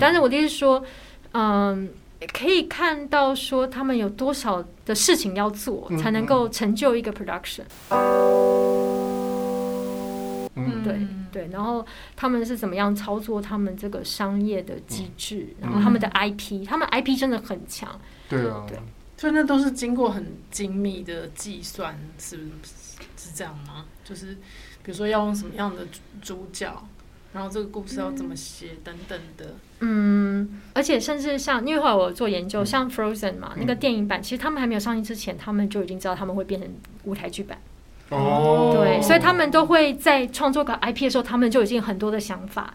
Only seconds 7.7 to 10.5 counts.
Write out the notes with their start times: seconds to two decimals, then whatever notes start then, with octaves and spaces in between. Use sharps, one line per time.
7.91 G3 B3 C#5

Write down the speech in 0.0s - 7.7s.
但是我的意思是说，嗯，可以看到说他们有多少的事情要做，才能够成就一个 production。